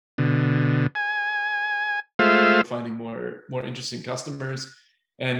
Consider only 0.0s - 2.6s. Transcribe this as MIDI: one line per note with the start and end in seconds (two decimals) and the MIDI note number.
0.18 0.87 47
0.18 0.87 50
0.95 2.00 80
2.19 2.61 56
2.19 2.61 57
2.19 2.61 65
2.19 2.61 72
2.19 2.61 76
2.19 2.61 77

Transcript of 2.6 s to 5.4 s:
finding more more interesting customers, and